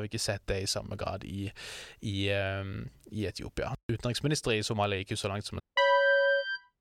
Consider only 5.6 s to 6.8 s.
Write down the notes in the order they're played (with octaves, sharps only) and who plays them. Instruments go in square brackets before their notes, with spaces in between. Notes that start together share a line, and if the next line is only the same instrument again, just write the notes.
[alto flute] C#5 [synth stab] B5 [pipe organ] G6